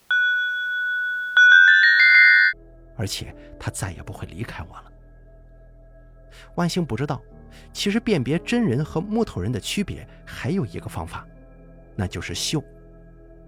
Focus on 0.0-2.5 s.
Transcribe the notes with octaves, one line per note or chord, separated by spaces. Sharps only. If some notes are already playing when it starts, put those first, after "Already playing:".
F#6
F#6
G6
A6
A#6
C7
C7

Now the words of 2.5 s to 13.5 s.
而且他再也不会离开我了。万幸不知道。其实辨别真人和木头人的区别还有一个方法，那就是嗅。